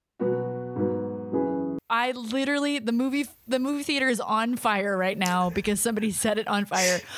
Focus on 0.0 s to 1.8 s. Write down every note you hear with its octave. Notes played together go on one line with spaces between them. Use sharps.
B2 F#3 B3 F#4
G#2 F#3 B3
F#2 E3 C#4 G#4 B4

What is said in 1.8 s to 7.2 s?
I literally the movie the movie theater is on fire right now because somebody set it on fire,